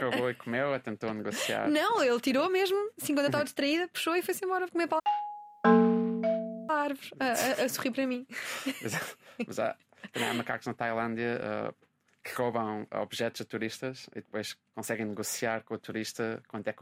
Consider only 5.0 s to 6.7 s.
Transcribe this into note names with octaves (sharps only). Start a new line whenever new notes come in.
G#5
F#3 A#3 A4 C6
E5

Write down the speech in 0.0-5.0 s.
que roubou e comeu, tentou negociar. Não, ele tirou mesmo, assim, quando eu estava distraída, puxou e foi-se embora comer para